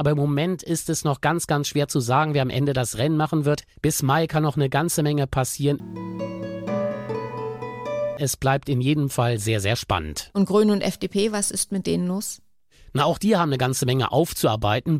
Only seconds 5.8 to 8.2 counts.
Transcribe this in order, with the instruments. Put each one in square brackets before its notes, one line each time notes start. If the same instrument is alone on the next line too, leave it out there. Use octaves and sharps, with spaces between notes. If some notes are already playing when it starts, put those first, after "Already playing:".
Already playing: [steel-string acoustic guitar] A2 F#3
B4
C#5
C#5
B2 G#3 B3 D5
C#5
A4
B4
A4
B4
D5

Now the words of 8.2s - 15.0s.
Es bleibt in jedem Fall sehr, sehr spannend. Und Grüne und FDP, was ist mit denen los? Na, auch die haben eine ganze Menge aufzuarbeiten.